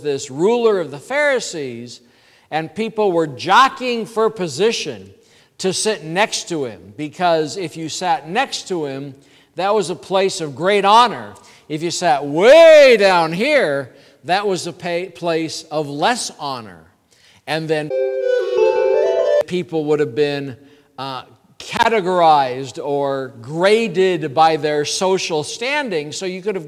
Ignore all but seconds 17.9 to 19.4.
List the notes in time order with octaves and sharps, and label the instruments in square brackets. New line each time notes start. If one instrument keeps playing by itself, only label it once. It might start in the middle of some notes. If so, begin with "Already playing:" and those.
Already playing: [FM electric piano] G4 [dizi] C5
[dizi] B4
F#4
[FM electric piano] A4 [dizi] C5
[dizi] B4
[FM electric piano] G4
[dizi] C5
[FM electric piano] A4 [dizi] D5
[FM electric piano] B4 [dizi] E5
[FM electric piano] C5 [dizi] D5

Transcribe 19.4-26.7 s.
people would have been uh, categorized or graded by their social standing. So you could have